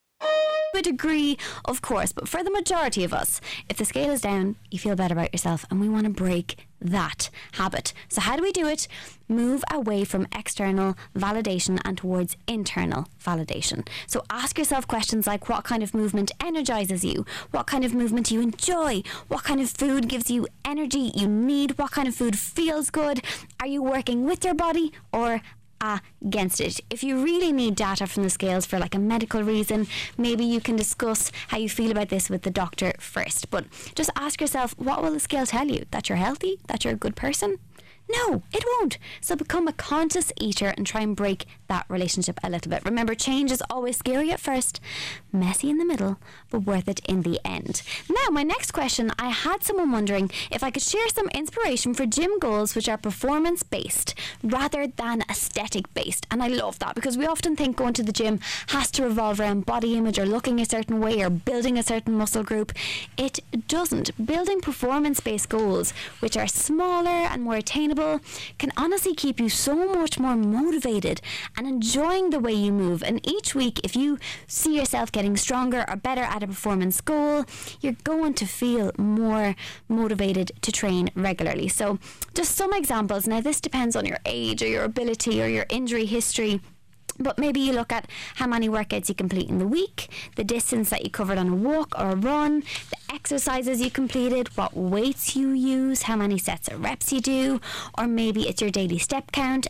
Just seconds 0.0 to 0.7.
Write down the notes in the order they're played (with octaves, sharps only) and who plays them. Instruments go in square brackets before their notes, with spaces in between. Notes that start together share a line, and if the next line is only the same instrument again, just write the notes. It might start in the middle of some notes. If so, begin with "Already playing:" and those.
[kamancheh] D#5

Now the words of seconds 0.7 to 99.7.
a degree, of course, but for the majority of us, if the scale is down, you feel better about yourself and we want to break that habit. So, how do we do it? Move away from external validation and towards internal validation. So, ask yourself questions like what kind of movement energizes you? What kind of movement do you enjoy? What kind of food gives you energy you need? What kind of food feels good? Are you working with your body or against it. If you really need data from the scales for like a medical reason, maybe you can discuss how you feel about this with the doctor first. But just ask yourself, what will the scale tell you? That you're healthy? That you're a good person? No, it won't. So become a conscious eater and try and break that relationship a little bit. Remember, change is always scary at first, messy in the middle, but worth it in the end. Now, my next question I had someone wondering if I could share some inspiration for gym goals which are performance based rather than aesthetic based. And I love that because we often think going to the gym has to revolve around body image or looking a certain way or building a certain muscle group. It doesn't. Building performance based goals, which are smaller and more attainable can honestly keep you so much more motivated and enjoying the way you move. And each week, if you see yourself getting stronger or better at a performance goal, you're going to feel more motivated to train regularly. So, just some examples. Now, this depends on your age or your ability or your injury history. But maybe you look at how many workouts you complete in the week, the distance that you covered on a walk or a run, the exercises you completed, what weights you use, how many sets of reps you do, or maybe it's your daily step count.